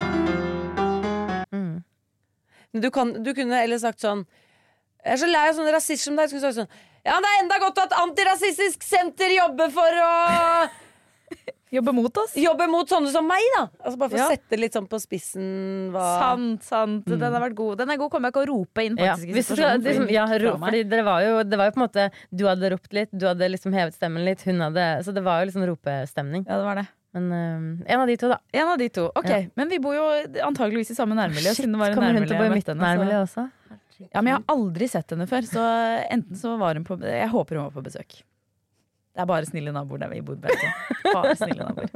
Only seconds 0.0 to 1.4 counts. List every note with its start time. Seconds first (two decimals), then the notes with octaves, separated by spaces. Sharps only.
0.01 E2 B2 G3 F4
0.13 E4
0.26 F3 F4
0.77 G3 G4
1.03 G#3 G#4
1.28 F#3 F#4